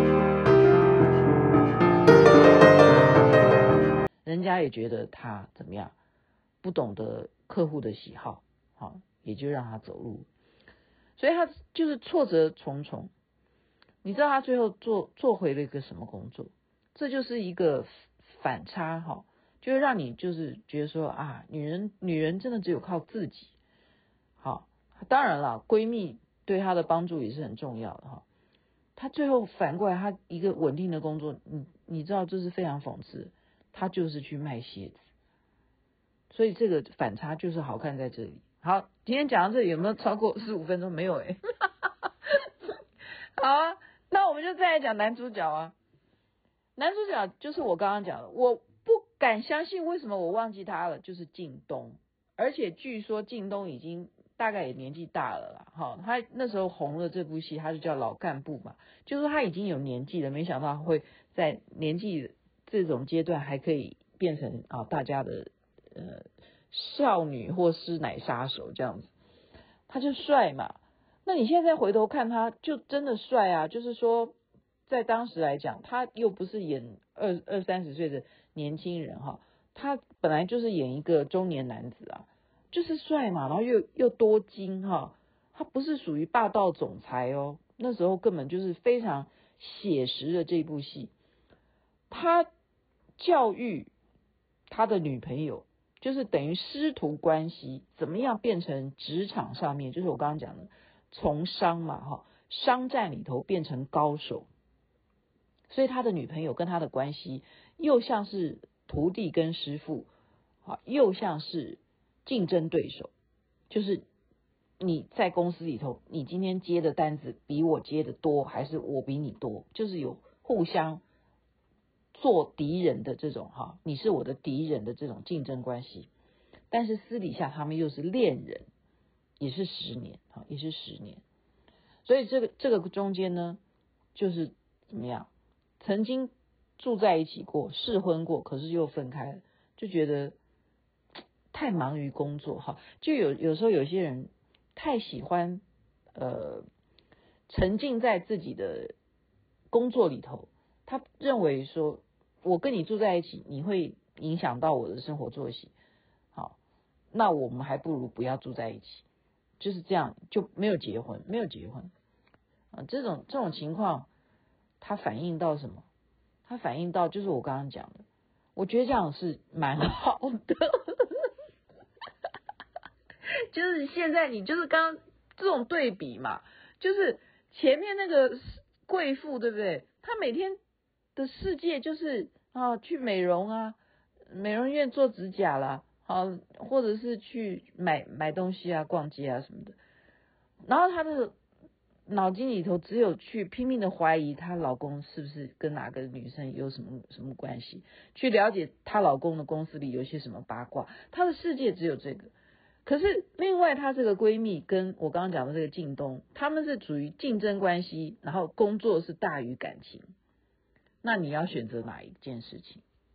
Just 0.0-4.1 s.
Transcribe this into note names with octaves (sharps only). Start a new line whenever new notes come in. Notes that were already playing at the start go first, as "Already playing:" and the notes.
Already playing: D#2 G3 C5
G3
C2 G4
F4
F3
G4
F1
D3
A#1
F3
G1 G4 A#4
A#4 D5
D3
C5 D#5
G1 C5 D#5
A#4 D5
C3
C5 D#5
A#1 A4 C5
C5 D#5
G3
C5 D#5
D#2